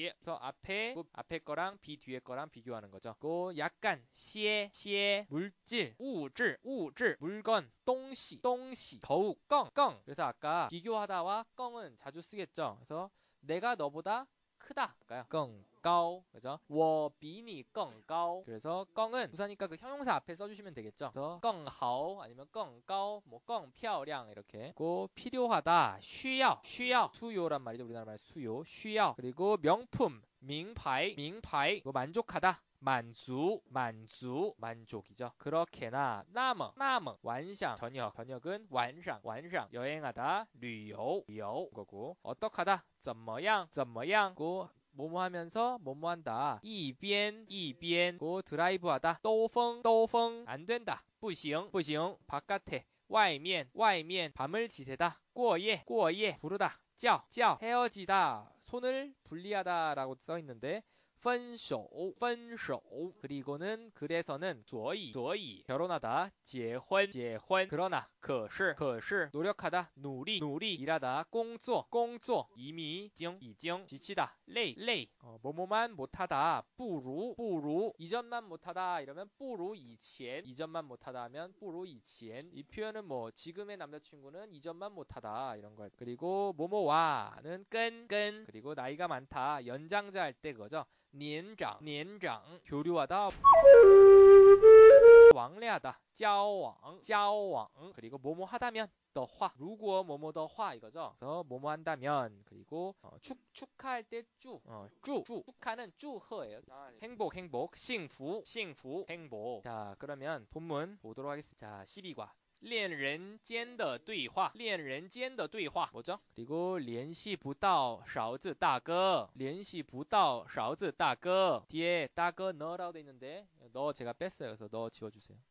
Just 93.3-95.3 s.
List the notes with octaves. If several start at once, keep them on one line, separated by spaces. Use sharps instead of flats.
C#6
E5
C#5
A#4
G4
A4
C#5
A#4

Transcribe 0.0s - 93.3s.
그래서 앞에 앞에 거랑 比 뒤에 거랑 비교하는 거죠. 그 약간 시에 시에 물질, 物质, 物质, 물건, 东西, 东西, 더욱 更, 更. 그래서 아까 비교하다와 更은 자주 쓰겠죠. 그래서 내가 너보다 크다. 할까요? 껑, 깡 그죠? 我比你更高 그래서 껑은 부사니까 그 형용사 앞에 써주시면 되겠죠. 그래서 更好 아니면 更高 뭐更漂亮 이렇게 고 필요하다 需要 需要 수요란 말이죠. 우리나라 말 수요 需要 그리고 명품 名牌 名牌 뭐 만족하다 满足, 만주, 만족이죠. 그렇게나, 나머, 나머, 완상, 저녁, 저녁은 완상, 완상, 여행하다, 旅游, 旅游 거고, 어떡하다, 怎么样,怎么样, 고 뭐뭐 하면서 뭐뭐 한다. 이변 이변 고 드라이브 하다. 또펑 또펑 안 된다. 不行 不行 바깥에 外面外面 밤을 지새다. 过夜 过夜 부르다. 叫叫 헤어지다. 손을 분리하다라고 써 있는데 分手分手 그리고는 그래서는 所以所以 결혼하다 结婚结婚 그러나 可是可是 노력하다 努力努力 일하다 工作工作 이미 经已经 지치다 累累 어, 뭐뭐만 못하다 不如不如이전만 못하다 이러면 不如以前이전만 못하다 하면 不如以前이 표현은 뭐 지금의 남자친구는 이전만 못하다 이런 걸 그리고 뭐뭐와는 끈끈 그리고 나이가 많다 연장자 할 때 그거죠 年长年长 교류하다